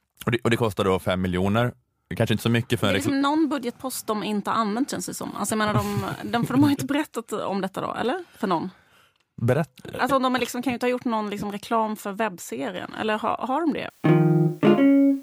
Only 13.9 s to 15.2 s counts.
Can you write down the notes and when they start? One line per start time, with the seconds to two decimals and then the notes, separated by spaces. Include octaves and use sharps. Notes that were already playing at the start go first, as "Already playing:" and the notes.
14.05 D#3 F3
14.63 D3 G#3 F4
14.78 C#4